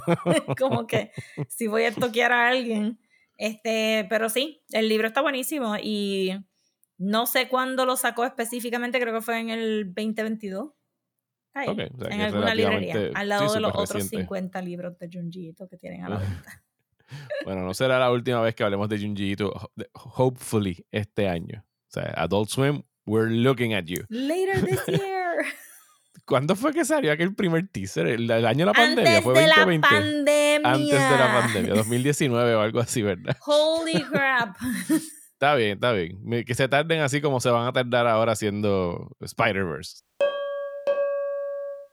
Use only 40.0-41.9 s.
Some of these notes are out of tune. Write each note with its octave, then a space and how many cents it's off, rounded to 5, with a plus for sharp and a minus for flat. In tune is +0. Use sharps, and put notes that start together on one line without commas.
C#5 +35
C#5 +30